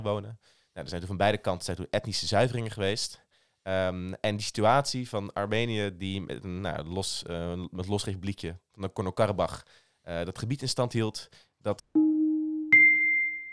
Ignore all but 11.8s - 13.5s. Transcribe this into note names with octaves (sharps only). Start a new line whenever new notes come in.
D#4
C7